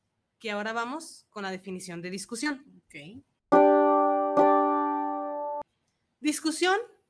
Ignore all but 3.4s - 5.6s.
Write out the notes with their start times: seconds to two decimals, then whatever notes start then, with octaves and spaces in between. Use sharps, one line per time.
3.52 D4 G4 D5
4.37 D4 G4 D5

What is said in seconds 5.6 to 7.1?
Discusión